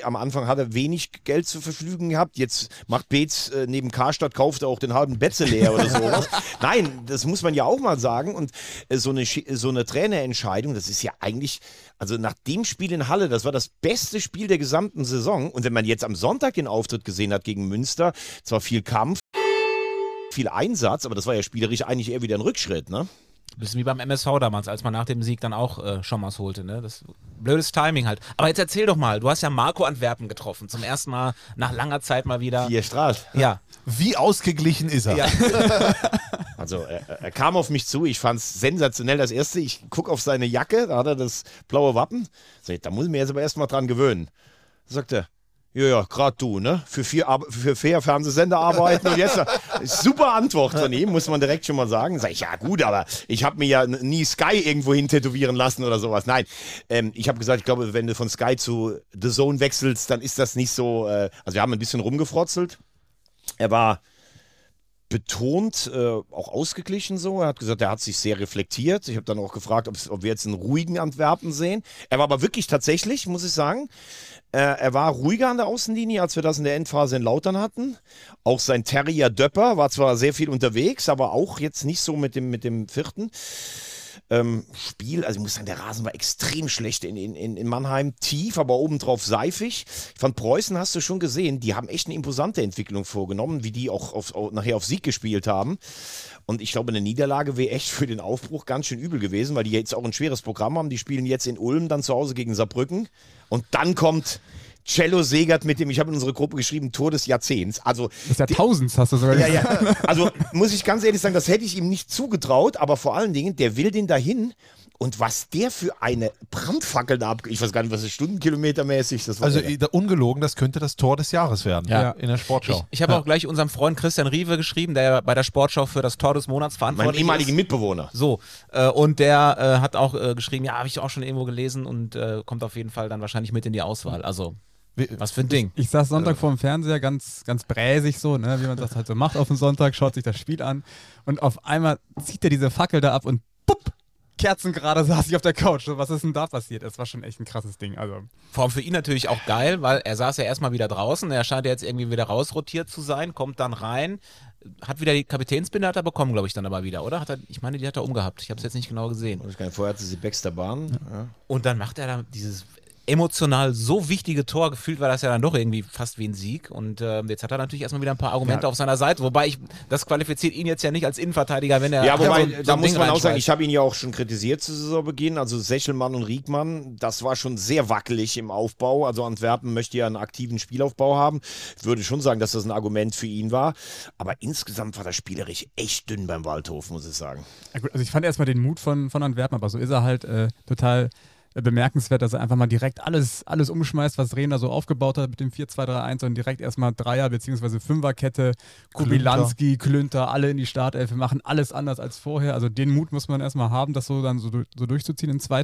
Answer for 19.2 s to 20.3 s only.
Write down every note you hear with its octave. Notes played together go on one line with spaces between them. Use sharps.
G4 A4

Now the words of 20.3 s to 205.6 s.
viel Einsatz, aber das war ja spielerisch eigentlich eher wieder ein Rückschritt, ne? Bisschen wie beim MSV damals, als man nach dem Sieg dann auch äh, Schommers holte. Ne? Das blödes Timing halt. Aber jetzt erzähl doch mal, du hast ja Marco Antwerpen getroffen. Zum ersten Mal nach langer Zeit mal wieder. Hier strahlt. Ja. Wie ausgeglichen ist er? Ja. also er, er, kam auf mich zu, ich fand es sensationell. Das erste, ich gucke auf seine Jacke, da hat er das blaue Wappen. Da muss ich mir jetzt aber erstmal dran gewöhnen. Da sagt er, ja, ja, gerade du, ne? Für vier, für vier Fernsehsender arbeiten und jetzt super Antwort von ihm, muss man direkt schon mal sagen. Sag ich, ja gut, aber ich habe mir ja nie Sky irgendwo hin tätowieren lassen oder sowas. Nein, ähm, ich habe gesagt, ich glaube, wenn du von Sky zu The Zone wechselst, dann ist das nicht so. Äh, also wir haben ein bisschen rumgefrotzelt. Er war betont, äh, auch ausgeglichen so. Er hat gesagt, er hat sich sehr reflektiert. Ich habe dann auch gefragt, ob wir jetzt einen ruhigen Antwerpen sehen. Er war aber wirklich tatsächlich, muss ich sagen, äh, er war ruhiger an der Außenlinie, als wir das in der Endphase in Lautern hatten. Auch sein Terrier Döpper war zwar sehr viel unterwegs, aber auch jetzt nicht so mit dem, mit dem vierten. Ähm, Spiel, also ich muss sagen, der Rasen war extrem schlecht in, in, in Mannheim, tief, aber obendrauf seifig. Fand Preußen, hast du schon gesehen, die haben echt eine imposante Entwicklung vorgenommen, wie die auch auf, auf, nachher auf Sieg gespielt haben. Und ich glaube, eine Niederlage wäre echt für den Aufbruch ganz schön übel gewesen, weil die jetzt auch ein schweres Programm haben. Die spielen jetzt in Ulm, dann zu Hause gegen Saarbrücken. Und dann kommt Cello Segert mit dem, ich habe in unsere Gruppe geschrieben, Tor des Jahrzehnts. Also Des Jahrtausends hast du sogar ja, gesagt. ja. Also muss ich ganz ehrlich sagen, das hätte ich ihm nicht zugetraut, aber vor allen Dingen, der will den dahin. Und was der für eine Brandfackel da ab, ich weiß gar nicht, was ist Stundenkilometermäßig, das war Also ja- äh, ungelogen, das könnte das Tor des Jahres werden Ja. in der Sportschau. Ich habe auch gleich unserem Freund Christian Riewe geschrieben, der bei der Sportschau für das Tor des Monats mein verantwortlich ehemaliger ist. Mitbewohner. So, äh, und der äh, hat auch äh, geschrieben, ja, habe ich auch schon irgendwo gelesen und kommt auf jeden Fall dann wahrscheinlich mit in die Auswahl. Also, was für ein Ding. Ich saß Sonntag vor dem Fernseher, ganz, ganz bräsig so, ne, wie man das halt so macht auf dem Sonntag, schaut sich das Spiel an und auf einmal zieht er diese Fackel da ab und pupp, kerzengerade saß ich auf der Couch. So, was ist denn da passiert? Das war schon echt ein krasses Ding. Also, Vor allem für ihn natürlich auch geil, weil er saß ja erstmal wieder draußen, er scheint ja jetzt irgendwie wieder rausrotiert zu sein, kommt dann rein, hat wieder die Kapitänsbinde hat er bekommen, glaube ich, dann aber wieder, oder? Hat er, ich meine, die hat er umgehabt. Ich habe es jetzt nicht genau gesehen. Ich vorher hatte sie Baxter Bahn. Ja. Und dann macht er da dieses emotional so wichtige Tor. Gefühlt war das ja dann doch irgendwie fast wie ein Sieg. Und äh, jetzt hat er natürlich erstmal wieder ein paar Argumente Ja. auf seiner Seite. Wobei ich, das qualifiziert ihn jetzt ja nicht als Innenverteidiger, wenn er. Ja, wobei, so- so da muss Ding man auch sagen, ich habe ihn ja auch schon kritisiert zu Saisonbeginn. Also Sechelmann und Riegmann, das war schon sehr wackelig im Aufbau. Also Antwerpen möchte ja einen aktiven Spielaufbau haben. Ich würde schon sagen, dass das ein Argument für ihn war. Aber insgesamt war das spielerisch echt dünn beim Waldhof, muss ich sagen. also ich fand erstmal den Mut von, von Antwerpen, aber so ist er halt äh, total bemerkenswert, dass er einfach mal direkt alles, alles umschmeißt, was Rehner so aufgebaut hat mit dem 4-2-3-1 und direkt erstmal Dreier- bzw. Fünferkette, Kubilanski, Klünter, alle in die Startelf. Wir machen alles anders als vorher. Also den Mut muss man erstmal haben, das so dann so, so durchzuziehen in zwei